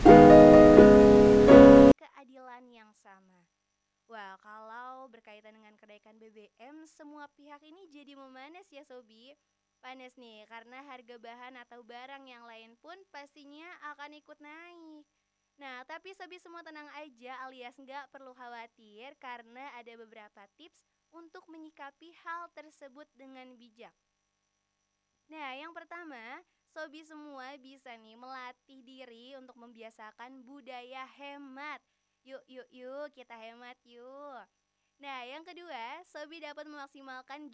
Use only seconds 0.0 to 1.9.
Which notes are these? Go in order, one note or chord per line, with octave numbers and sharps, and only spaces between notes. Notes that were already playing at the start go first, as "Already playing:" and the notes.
D#3 G#3 B3 F5
D#5
D#5
C#3 G#3 B3
C#3 G#3 B3 C#5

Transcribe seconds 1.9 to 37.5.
keadilan yang sama. Wah, kalau berkaitan dengan kenaikan BBM, semua pihak ini jadi memanas ya Sobi. Panas nih, karena harga bahan atau barang yang lain pun pastinya akan ikut naik. Nah, tapi Sobi semua tenang aja alias nggak perlu khawatir karena ada beberapa tips untuk menyikapi hal tersebut dengan bijak. Nah, yang pertama, Sobi semua bisa nih melatih diri untuk membiasakan budaya hemat– Yuk, yuk, yuk, kita hemat yuk. Nah, yang kedua, Sobi dapat memaksimalkan